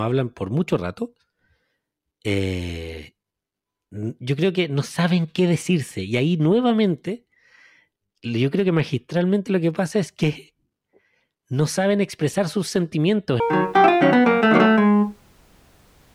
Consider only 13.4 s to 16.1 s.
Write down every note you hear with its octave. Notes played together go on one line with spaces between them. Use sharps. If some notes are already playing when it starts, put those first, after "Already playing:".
Already playing: A#4
D#3 F#3
F#2 G4
E4
F4
D#3 F#3 C#4
B3
F#2 A#3
A3
D#3 F#3 A#3
A3
G#3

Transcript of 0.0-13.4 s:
hablan por mucho rato. Eh, yo creo que no saben qué decirse. Y ahí nuevamente, yo creo que magistralmente lo que pasa es que no saben expresar sus sentimientos